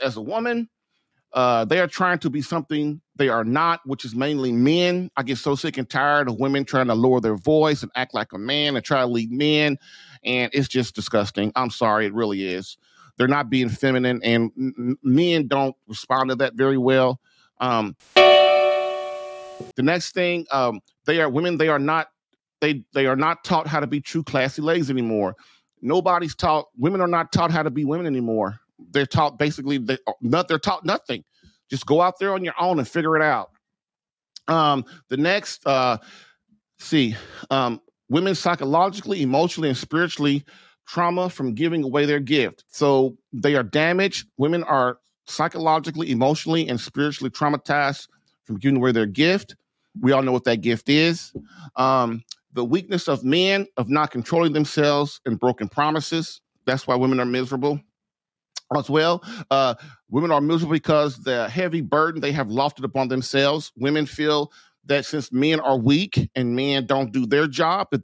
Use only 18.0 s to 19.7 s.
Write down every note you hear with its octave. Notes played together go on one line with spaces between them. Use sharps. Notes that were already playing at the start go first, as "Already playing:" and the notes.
F#4 D5 E5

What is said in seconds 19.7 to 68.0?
the next thing, um, they are women. They are not. They they are not taught how to be true classy ladies anymore nobody's taught women are not taught how to be women anymore they're taught basically they, not, they're taught nothing just go out there on your own and figure it out. Um the next uh see um women psychologically emotionally and spiritually trauma from giving away their gift. So they are damaged. Women are psychologically emotionally and spiritually traumatized from giving away their gift. We all know what that gift is. Um the weakness of men of not controlling themselves and broken promises. That's why women are miserable as well. Uh, women are miserable because the heavy burden they have lofted upon themselves. Women feel that since men are weak and men don't do their job, that